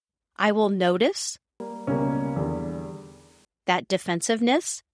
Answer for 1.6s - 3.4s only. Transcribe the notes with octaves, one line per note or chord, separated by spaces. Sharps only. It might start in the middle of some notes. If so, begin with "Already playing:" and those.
Already playing: G3 A#3
C#2 B2 G3 A#3 C#4
E2 D3 G3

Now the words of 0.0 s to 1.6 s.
I will notice